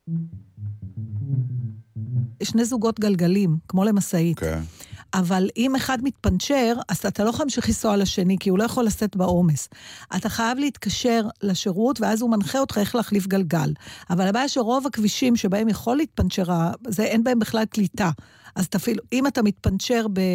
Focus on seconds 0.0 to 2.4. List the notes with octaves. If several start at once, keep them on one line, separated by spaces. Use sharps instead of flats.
E3
F#2
G#2
F#2
A2
G#2
C#3
B2
B2
A2
A2
B2
A2